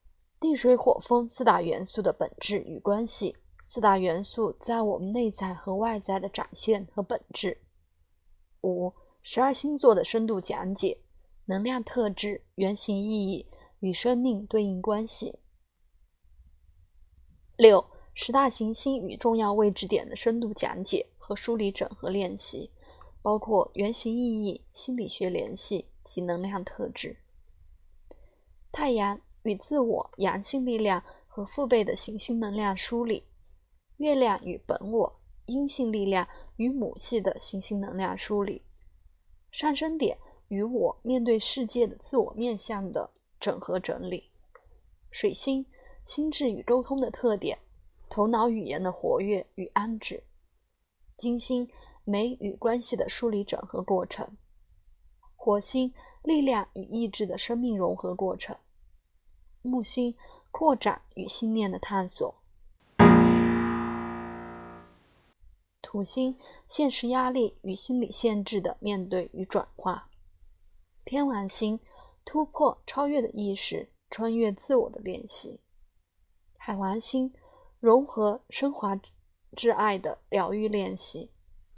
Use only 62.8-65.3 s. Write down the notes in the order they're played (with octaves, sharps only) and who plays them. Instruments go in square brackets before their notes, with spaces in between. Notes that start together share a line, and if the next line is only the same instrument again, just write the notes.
[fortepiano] A#1 F2 A#2 G#3 G#4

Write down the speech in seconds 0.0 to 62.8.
地水火风四大元素的本质与关系，四大元素在我们内在和外在的展现和本质。五、十二星座的深度讲解，能量特质、原型意义与生命对应关系。六、十大行星与重要位置点的深度讲解和梳理整合练习，包括原型意义、心理学联系及能量特质。太阳。与自我阳性力量和父辈的行星能量梳理，月亮与本我阴性力量与母系的行星能量梳理，上升点与我面对世界的自我面向的整合整理，水星心智与沟通的特点，头脑语言的活跃与安置，金星美与关系的梳理整合过程，火星力量与意志的生命融合过程。木星扩展与信念的探索，